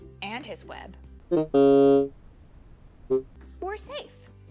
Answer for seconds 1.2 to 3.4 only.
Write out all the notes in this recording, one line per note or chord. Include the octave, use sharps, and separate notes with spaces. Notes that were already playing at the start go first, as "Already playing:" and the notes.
F3
D#3
C#3
C3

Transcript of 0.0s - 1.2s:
and his web